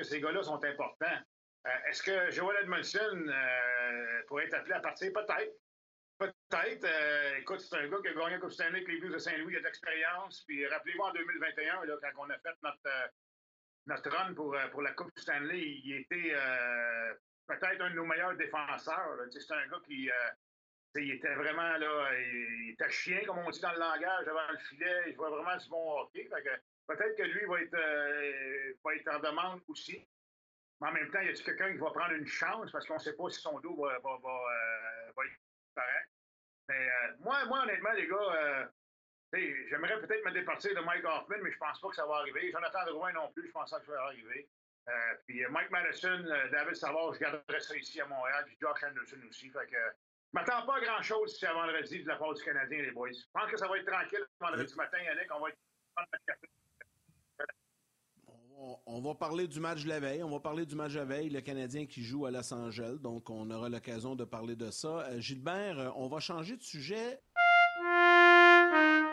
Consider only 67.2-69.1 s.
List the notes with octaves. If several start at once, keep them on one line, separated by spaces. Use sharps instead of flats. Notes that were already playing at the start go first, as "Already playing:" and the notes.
F5
F4
D#4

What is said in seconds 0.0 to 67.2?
que ces gars-là sont importants. Est-ce que Joel Edmondson pourrait être appelé à partir? Peut-être. Peut-être. Euh, écoute, c'est un gars qui a gagné la Coupe Stanley avec les Blues de Saint-Louis, il a de l'expérience. Puis rappelez-vous, en 2021, là, quand on a fait notre, euh, notre run pour, euh, pour la Coupe Stanley, il était peut-être un de nos meilleurs défenseurs. C'est un gars qui il était vraiment là, il était chien, comme on dit dans le langage, devant le filet. Il jouait vraiment du bon hockey. Peut-être que lui va être, va être en demande aussi. Mais en même temps, y a-t-il quelqu'un qui va prendre une chance? Parce qu'on ne sait pas si son dos va, va, va être correct. Mais euh, moi, moi, honnêtement, les gars, euh, j'aimerais peut-être me départir de Mike Hoffman, mais je pense pas que ça va arriver. Jonathan Drouin non plus, je pense pas que ça va arriver. Euh, puis Mike Madison, David Savard, je garderai ça ici à Montréal, puis Josh Anderson aussi. Fait que je m'attends pas à grand-chose si c'est vendredi de la part du Canadien, les boys. Je pense que ça va être tranquille vendredi matin, Yannick. On va être on va parler du match de la veille. On va parler du match de la veille, le Canadien qui joue à Los Angeles. Donc, on aura l'occasion de parler de ça. Euh, Gilbert, euh, on va changer de sujet